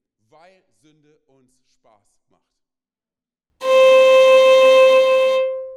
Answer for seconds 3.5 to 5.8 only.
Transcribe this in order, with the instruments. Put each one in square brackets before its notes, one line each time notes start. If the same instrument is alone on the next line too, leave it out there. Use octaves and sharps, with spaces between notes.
[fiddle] C5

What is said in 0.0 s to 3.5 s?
Weil Sünde uns Spaß macht.